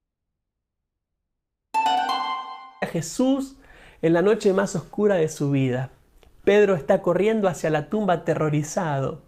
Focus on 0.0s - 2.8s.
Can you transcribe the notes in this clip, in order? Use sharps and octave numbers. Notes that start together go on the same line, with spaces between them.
A5
F#5
G5
C6